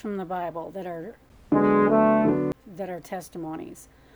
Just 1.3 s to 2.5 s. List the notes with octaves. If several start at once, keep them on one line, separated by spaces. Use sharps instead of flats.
D3 F#3 G#3 B3 D4
A3
D3 F#3 B3 D4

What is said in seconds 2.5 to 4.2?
that are testimonies.